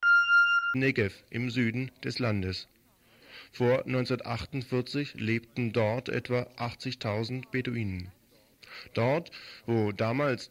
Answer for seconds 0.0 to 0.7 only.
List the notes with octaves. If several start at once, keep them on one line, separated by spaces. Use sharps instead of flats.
F6